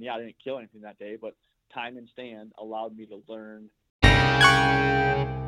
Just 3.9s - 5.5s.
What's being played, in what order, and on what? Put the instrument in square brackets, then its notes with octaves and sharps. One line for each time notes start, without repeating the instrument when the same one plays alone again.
[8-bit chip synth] G1 A#6 [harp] C2 C#7 [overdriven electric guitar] C#3 [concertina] G5
[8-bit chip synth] C#6 F#6 G#6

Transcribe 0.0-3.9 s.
Yeah, I didn't kill anything that day, but time and stand allowed me to learn